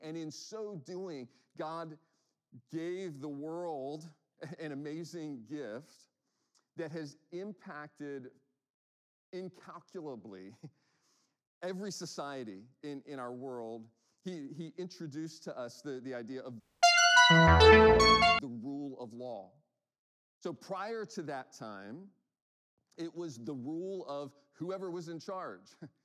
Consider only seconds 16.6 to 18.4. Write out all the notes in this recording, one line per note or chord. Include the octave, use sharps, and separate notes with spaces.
F5
F#6
B5
E3
E2
A4
A3
A#1
C#6
F5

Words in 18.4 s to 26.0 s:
the rule of law. So prior to that time, it was the rule of whoever was in charge,